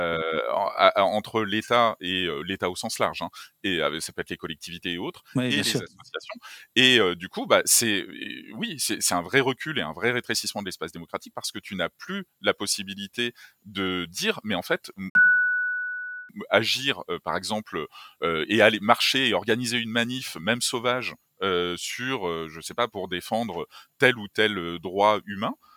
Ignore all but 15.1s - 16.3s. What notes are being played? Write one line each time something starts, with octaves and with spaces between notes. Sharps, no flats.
F#6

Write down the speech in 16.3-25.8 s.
agir, par exemple, et aller marcher et organiser une manif, même sauvage, euh, sur, euh, je sais pas, pour défendre tel ou tel euh, droit humain.